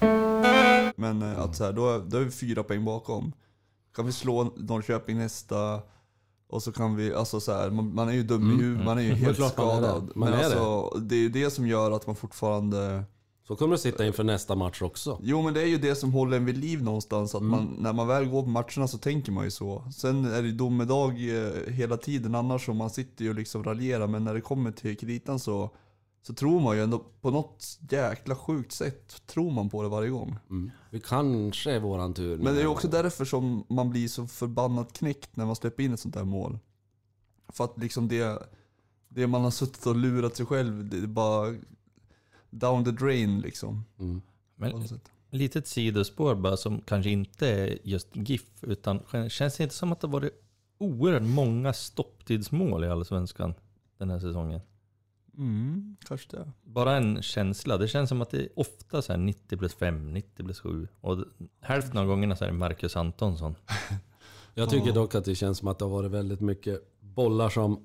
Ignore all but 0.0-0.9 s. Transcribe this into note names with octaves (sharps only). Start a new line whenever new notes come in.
A3
B3
C4
B3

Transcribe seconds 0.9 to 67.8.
Men eh, att så här, då, då är vi fyra poäng bakom. Kan vi slå Norrköping nästa, och så kan vi, alltså så här, man, man är ju dum i huvudet, man är ju helt klart man är det. skadad. Men alltså, det är ju det som gör att man fortfarande... Så kommer det sitta inför nästa match också. Jo men det är ju det som håller en vid liv någonstans, att Mm. man, när man väl går på matcherna så tänker man ju så. Sen är det ju domedag eh, hela tiden annars så man sitter ju och liksom raljerar, men när det kommer till kritan så, så tror man ju ändå på något jäkla sjukt sätt, tror man på det varje gång. Mm. Vi kanske är våran tur. Men det är också därför som man blir så förbannat knäckt när man släpper in ett sånt där mål. För att liksom det, det man har suttit och lurat sig själv, det är bara down the drain liksom. Mm. Men litet sidospår bara som kanske inte är just GIF, utan känns det inte som att det varit oerhört många stopptidsmål i Allsvenskan den här säsongen? Mm, kanske det. Bara en känsla. Det känns som att det är ofta så här 90 plus 5, 90 plus 7. Och hälften av gångerna så är det Marcus Antonsson. Jag tycker dock att det känns som att det har varit väldigt mycket bollar som